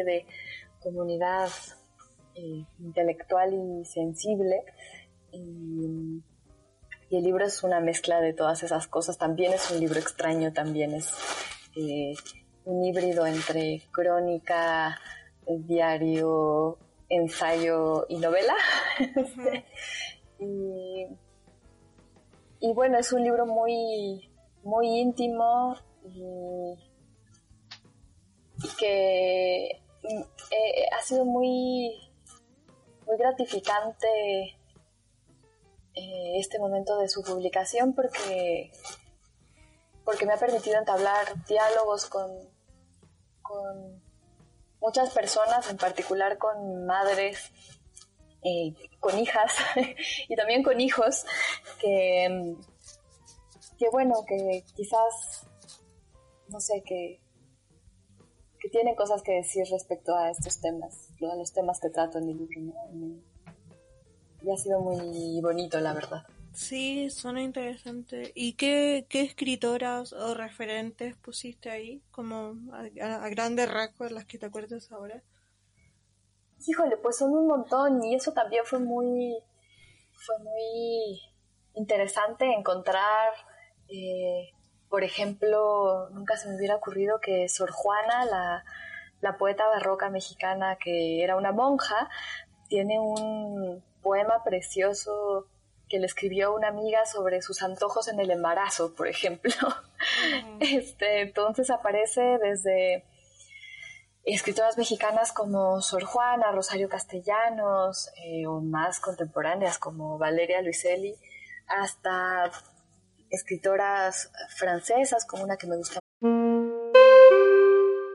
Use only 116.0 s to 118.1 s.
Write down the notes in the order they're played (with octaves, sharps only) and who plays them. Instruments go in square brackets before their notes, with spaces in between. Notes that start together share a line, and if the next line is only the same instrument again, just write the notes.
[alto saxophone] A#3
C5
G4